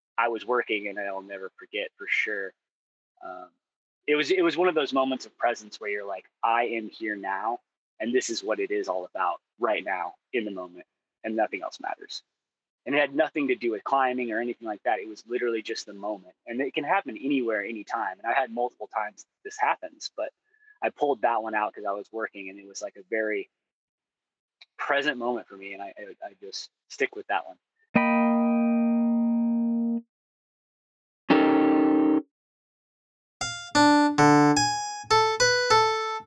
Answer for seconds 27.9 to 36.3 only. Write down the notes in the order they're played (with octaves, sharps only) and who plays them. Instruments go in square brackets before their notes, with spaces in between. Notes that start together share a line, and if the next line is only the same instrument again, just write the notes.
[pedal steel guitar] A#3 D#5 G5 B5
[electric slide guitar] C#4 D#4 G4 A4 A#4
[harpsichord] F5
D4
D3
G#5
A4
B4
A4